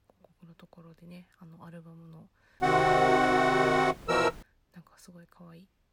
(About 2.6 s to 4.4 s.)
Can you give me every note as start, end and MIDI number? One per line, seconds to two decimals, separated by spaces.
2.62 3.90 48
2.62 3.90 51
2.62 3.90 60
2.62 3.90 66
2.62 3.90 78
4.09 4.28 47
4.09 4.28 52
4.09 4.28 53
4.09 4.28 70
4.09 4.28 88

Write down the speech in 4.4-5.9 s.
なんかすごい可愛い